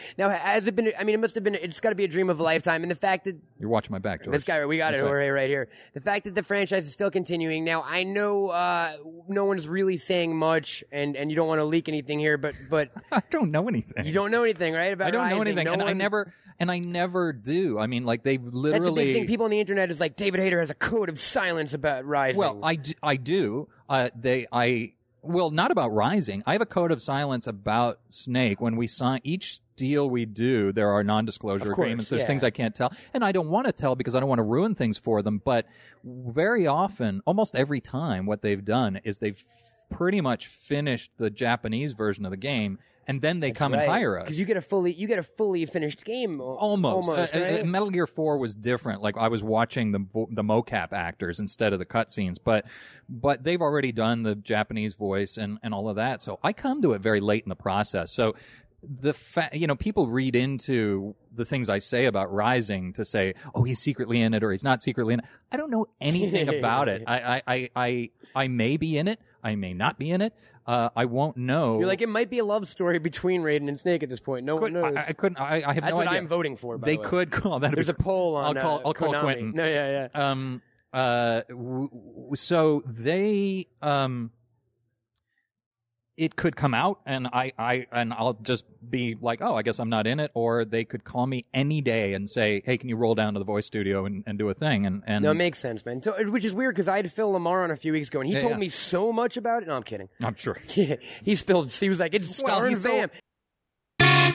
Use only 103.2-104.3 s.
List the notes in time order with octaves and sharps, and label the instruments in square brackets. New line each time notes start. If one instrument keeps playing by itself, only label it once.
[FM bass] C#3 [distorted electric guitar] F4 F#4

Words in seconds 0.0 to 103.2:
now, has it been? I mean, it must have been. It's got to be a dream of a lifetime, and the fact that You're watching my back, George. this guy, we got it, That's right. Right here. The fact that the franchise is still continuing. Now, I know uh, no one's really saying much, and and you don't want to leak anything here, but but I don't know anything. you don't know anything, right? About I don't know anything, No and I never, and I never do. I mean, like they literally. That's the big thing. People on the internet is like David Hayter has a code of silence about Rising. well, I do, I do. Uh, they, I, well, not about Rising. I have a code of silence about Snake. When we sign each deal we do, there are non-disclosure course, agreements. There's yeah. things I can't tell, and I don't want to tell because I don't want to ruin things for them. But very often, almost every time, what they've done is they've pretty much finished the Japanese version of the game, and then they come and hire us. because you get a fully you get a fully finished game. Almost. almost Uh, uh. Metal Gear 4 was different. Like I was watching the the mocap actors instead of the cutscenes, but but they've already done the Japanese voice and and all of that. So I come to it very late in the process. So the fa- you know people read into the things I say about Rising to say, oh, he's secretly in it or he's not secretly in it. I don't know anything about it. I I I I, may be in it. I may not be in it. Uh, I won't know. You're like it might be a love story between Raiden and Snake at this point. No one Couldn't- knows. I, I couldn't. I, I have That's no what idea. I'm voting for. By they the way. could call that. There's a poll on. I'll call. uh, I'll call Konami. Quentin. No, yeah, yeah. Um. Uh. W- w- so they. Um. It could come out, and I. I. And I'll just be like, oh, I guess I'm not in it. Or they could call me any day and say, hey, can you roll down to the voice studio and, and do a thing? And and No, it makes sense, man. So, which is weird because I had Phil LaMarr on a few weeks ago, and he Yeah, told yeah. me so much about it. No, I'm kidding. I'm sure he spilled. He was like, "It's Well, Scar he's and so- Vamp.